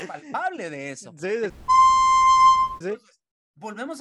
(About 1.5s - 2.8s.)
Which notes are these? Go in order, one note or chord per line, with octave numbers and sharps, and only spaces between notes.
C6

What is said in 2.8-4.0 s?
sí, volvemos